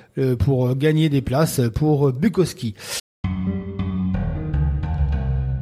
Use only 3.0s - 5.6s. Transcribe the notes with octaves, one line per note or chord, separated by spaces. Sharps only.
F#2
G3
F#2
D#1
D#3
C#2
D#2
C#2
C2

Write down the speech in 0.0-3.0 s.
euh, pour euh, gagner des places pour euh, Bukowski.